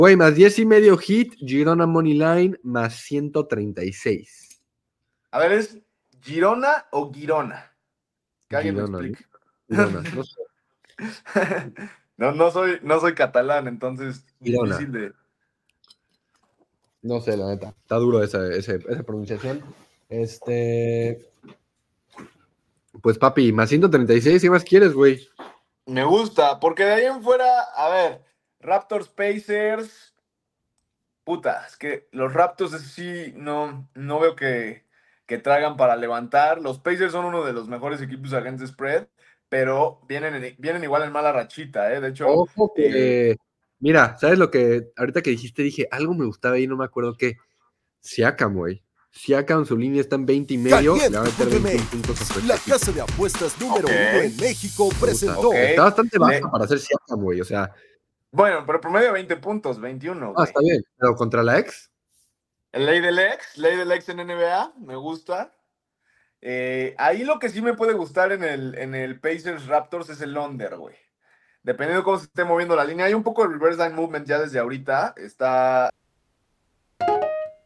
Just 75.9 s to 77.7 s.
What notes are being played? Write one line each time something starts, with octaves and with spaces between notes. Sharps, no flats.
F5
G#4
F#5
D#5